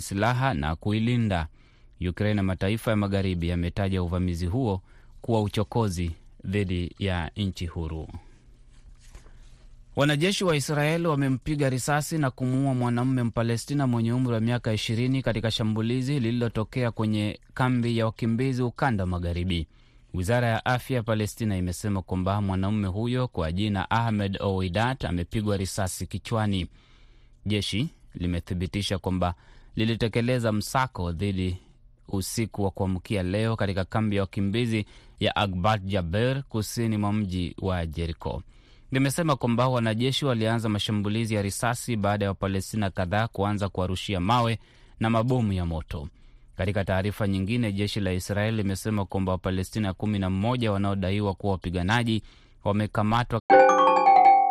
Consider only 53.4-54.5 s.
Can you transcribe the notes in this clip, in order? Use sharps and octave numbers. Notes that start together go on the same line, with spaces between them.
D4 G4 C5 G5
G#5
D6
C#6
A5
G#5
G5
F#5
G5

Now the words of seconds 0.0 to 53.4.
silaha na kuilinda. Ukraine na mataifa ya magharibi yametaja uvamizi huo kuwa uchokozi dhidi ya nchi huru. Wanajeshi wa Israeli wamempiga risasi na kumuua mwanamume Mpalestina mwenye umri wa miaka 20 katika shambulizi lililotokea kwenye kambi ya wakimbizi ukanda wa magharibi. Wizara ya afya ya Palestina imesema kwamba mwanamume huyo kwa jina Ahmed Owidat amepigwa risasi kichwani. Jeshi limethibitisha kwamba lilitekeleza msako dhidi usiku wa kuamkia leo katika kambi ya wakimbizi ya Agbat Jaber kusini mwa mji wa Jeriko. Limesema kwamba wanajeshi walianza mashambulizi ya risasi baada ya Wapalestina kadhaa kuanza kuwarushia mawe na mabomu ya moto. Katika taarifa nyingine, jeshi la Israeli limesema kwamba Wapalestina kumi na mmoja wanaodaiwa kuwa wapiganaji wamekamatwa